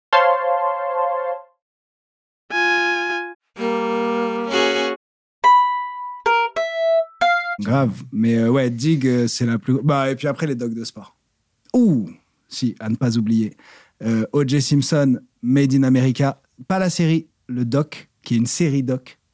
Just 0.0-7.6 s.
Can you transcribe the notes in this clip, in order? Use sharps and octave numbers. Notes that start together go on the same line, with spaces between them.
C5 C#5 F5 A5 C6
F4 G#5
G3 A#3
C#4 F#4 G#4
B5
A#4
E5
F5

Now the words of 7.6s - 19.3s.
Grave. Mais euh, ouais, Dig, c'est la plus. Bah, et puis après, les docs de sport. Ouh, si, à ne pas oublier. Euh, O.J. Simpson, Made in America. Pas la série, le doc, qui est une série doc.